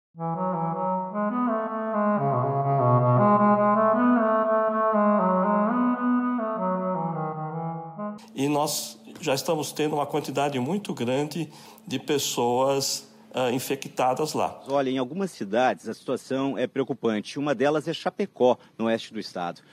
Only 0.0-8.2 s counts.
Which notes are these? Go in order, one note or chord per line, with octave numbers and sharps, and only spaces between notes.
E3
F#3
E3
F#3
G#3
B3
A3
A3
G#3
C#3
B2
C#3
C#3
B2
B2
G#3
G#3
G#3
A3
B3
A3
A3
A3
G#3
F#3
G#3
B3
B3
B3
A3
F#3
F#3
E3
D#3
D#3
E3
G#3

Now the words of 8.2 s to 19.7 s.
e nós já estamos tendo uma quantidade muito grande de pessoas uh, infectadas lá. Olha, em algumas cidades a situação é preocupante. Uma delas é Chapecó, no oeste do estado.